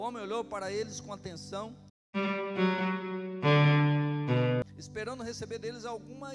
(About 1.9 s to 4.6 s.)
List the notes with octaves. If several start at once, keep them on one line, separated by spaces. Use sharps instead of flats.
G3
F#3
D3
B2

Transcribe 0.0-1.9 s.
homem olhou para eles com atenção,